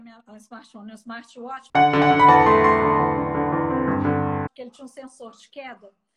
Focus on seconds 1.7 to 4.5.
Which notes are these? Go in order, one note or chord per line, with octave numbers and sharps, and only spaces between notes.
D3 F#5
D3
F#5
D3
B5
E2 A5
A3 C6
A3 C6
D3
E2
D3
D3
E2
C4
G2
D3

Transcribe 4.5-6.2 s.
porque ele tinha um sensor de queda.